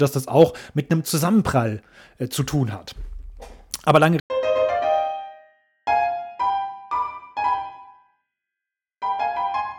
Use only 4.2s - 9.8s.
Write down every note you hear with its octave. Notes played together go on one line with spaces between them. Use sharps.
C5
C5 D#5
C5 D#5
D5 F5
D#5 G5
F5 G#5
G5 B5
B5 D6
G#5
G5 B5
G5 B5
F5 G#5
G5 B5
G#5 C6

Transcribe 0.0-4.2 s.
dass das auch mit einem Zusammenprall äh, zu tun hat. Aber lange